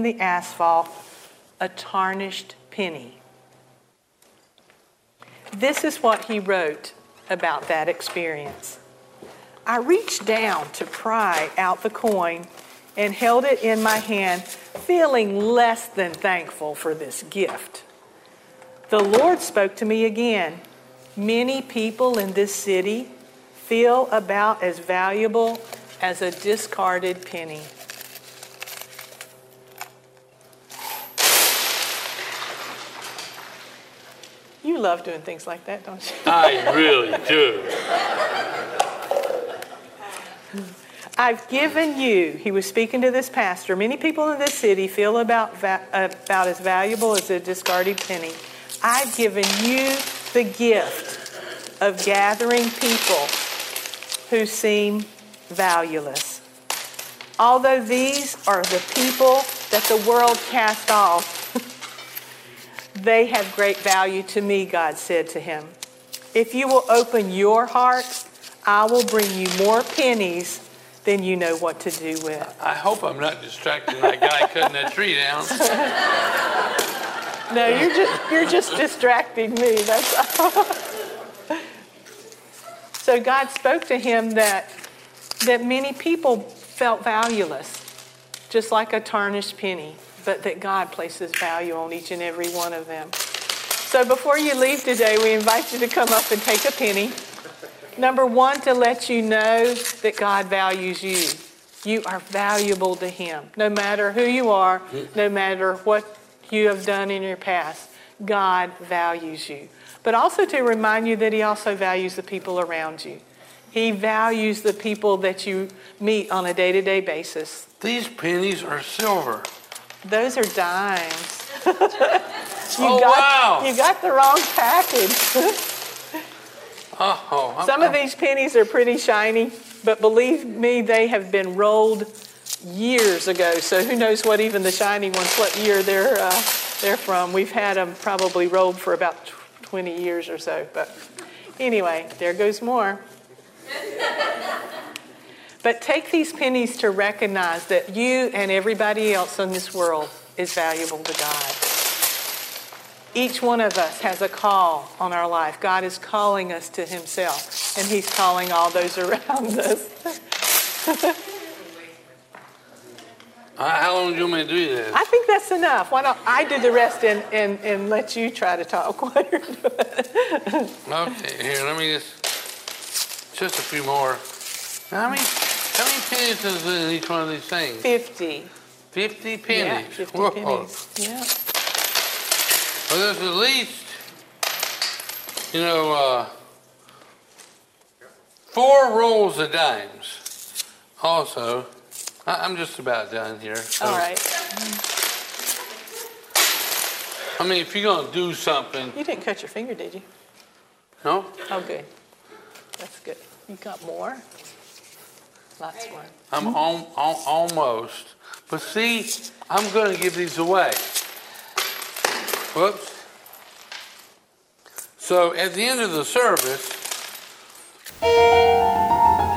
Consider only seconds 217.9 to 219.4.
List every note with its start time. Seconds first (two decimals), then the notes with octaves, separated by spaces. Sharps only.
218.02 A#4 E5
218.17 F5
218.32 F#5
218.46 G5
218.61 A5
218.76 A5
218.90 A#5
219.05 A5
219.19 G#5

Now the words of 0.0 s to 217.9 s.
the asphalt a tarnished penny. This is what he wrote about that experience. I reached down to pry out the coin and held it in my hand, feeling less than thankful for this gift. The Lord spoke to me again. Many people in this city feel about as valuable as a discarded penny. You love doing things like that, don't you? I really do. I've given you, he was speaking to this pastor, many people in this city feel about, about as valuable as a discarded penny. I've given you the gift of gathering people who seem valueless. Although these are the people that the world cast off, they have great value to me, God said to him. If you will open your heart, I will bring you more pennies than you know what to do with. I hope I'm not distracting that guy cutting that tree down. no, you're just you're just distracting me. That's all. so God spoke to him that that many people felt valueless, just like a tarnished penny, but that God places value on each and every one of them. So before you leave today, we invite you to come up and take a penny. Number one, to let you know that God values you. You are valuable to Him. No matter who you are, no matter what you have done in your past, God values you. But also to remind you that He also values the people around you. He values the people that you meet on a day to day basis. These pennies are silver. Those are dimes. you oh, got, wow. You got the wrong package. Oh, Some of these pennies are pretty shiny, but believe me, they have been rolled years ago. So who knows what even the shiny ones, what year they're uh, they're from? We've had them probably rolled for about 20 years or so. But anyway, there goes more. But take these pennies to recognize that you and everybody else in this world is valuable to God. Each one of us has a call on our life. God is calling us to Himself, and He's calling all those around us. how long do you want me to do this? I think that's enough. Why don't I do the rest and, and, and let you try to talk while you're doing it? okay, here, let me just, just a few more. How many, how many pennies is in each one of these things? 50. 50 pennies? Yeah, 50 Whoa. pennies. Yeah. Well, there's at least, you know, uh, four rolls of dimes. Also, I, am just about done here. So. All right. I mean, if you're going to do something. You didn't cut your finger, did you? No. Oh, good. That's good. You got more? Lots more. I'm on, on, almost. But see, I'm going to give these away. Whoops. So at the end of the service,